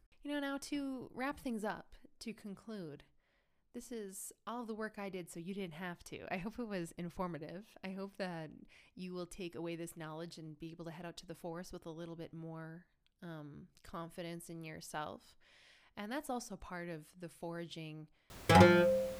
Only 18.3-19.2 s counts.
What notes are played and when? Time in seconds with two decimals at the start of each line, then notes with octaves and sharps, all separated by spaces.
18.49 E3
18.55 F#2
18.60 F3